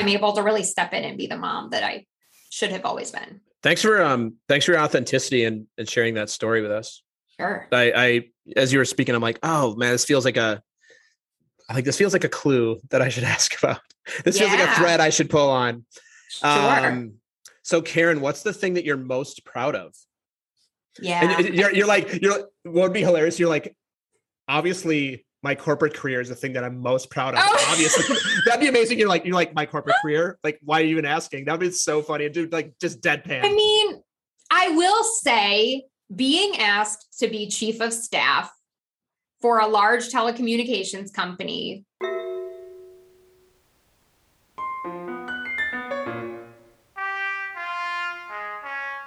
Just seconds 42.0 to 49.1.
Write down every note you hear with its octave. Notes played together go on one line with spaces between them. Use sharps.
F#4 G4 A#4 E5
C6
F3
B3
F#6
C7
A6
B3
C#5
A#2
G4
F4
G#3
C#4